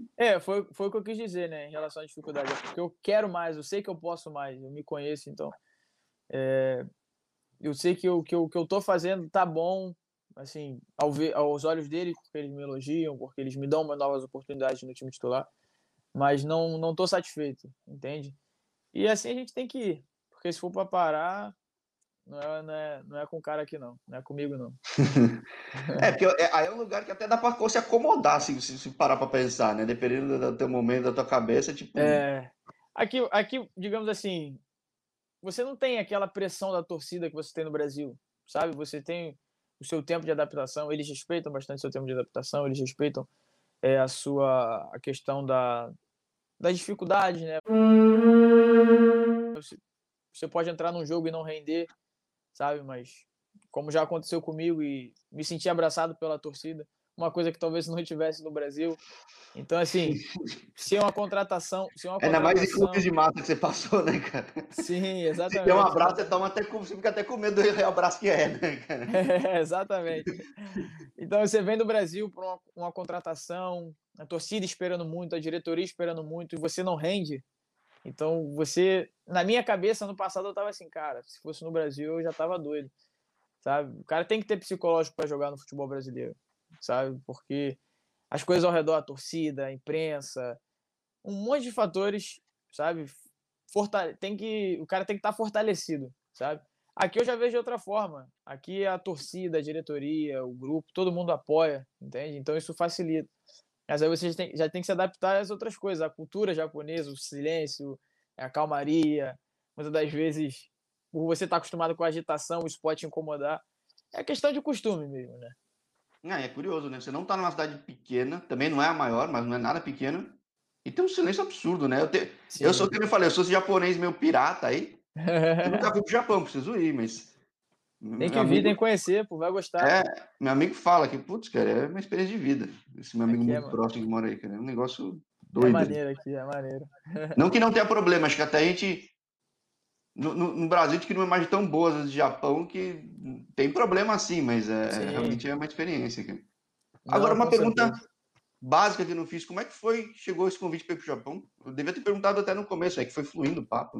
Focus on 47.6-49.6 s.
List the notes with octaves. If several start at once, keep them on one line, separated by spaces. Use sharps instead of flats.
A3
A#3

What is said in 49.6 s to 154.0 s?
Você, você pode entrar num jogo e não render, sabe? Mas como já aconteceu comigo e me senti abraçado pela torcida, uma coisa que talvez não tivesse no Brasil. Então, assim, se é uma contratação. Se é uma Ainda mais em clubes de mata que você passou, né, cara? Sim, exatamente. Se tem um abraço, você toma até você fica até com medo do abraço que é, né, cara? É, exatamente. Então, você vem do Brasil para uma, uma contratação, a torcida esperando muito, a diretoria esperando muito, e você não rende. Então, você. Na minha cabeça, no passado, eu tava assim, cara, se fosse no Brasil, eu já tava doido sabe? O cara tem que ter psicológico para jogar no futebol brasileiro, sabe? Porque as coisas ao redor, a torcida, a imprensa, um monte de fatores, sabe? Fortale tem que, o cara tem que estar tá fortalecido, sabe? Aqui eu já vejo de outra forma. Aqui a torcida, a diretoria, o grupo, todo mundo apoia, entende? Então isso facilita. Mas aí você já tem, já tem que se adaptar às outras coisas, a cultura japonesa, o silêncio, a calmaria. Muitas das vezes por você estar tá acostumado com a agitação, o spot incomodar. É questão de costume mesmo, né? Ah, é curioso, né? Você não tá numa cidade pequena, também não é a maior, mas não é nada pequena. E tem um silêncio absurdo, né? Eu, te... eu sou, como eu falei, eu sou japonês meio pirata aí. Eu nunca fui pro Japão, preciso ir, mas. Tem que vir, tem que conhecer, pô, vai gostar. É, meu amigo fala que, putz, cara, é uma experiência de vida. Esse meu amigo aqui muito é, próximo que mora aí, cara. É um negócio é doido. É maneiro aqui, é maneiro. Não que não tenha problema, acho que até a gente no, no, no, Brasil que não é mais tão boas de Japão que tem problema sim, mas é, realmente é uma experiência. Não, Agora, uma pergunta certeza. básica que eu não fiz: como é que foi chegou esse convite para ir para o Japão? Eu devia ter perguntado até no começo, é que foi fluindo o papo.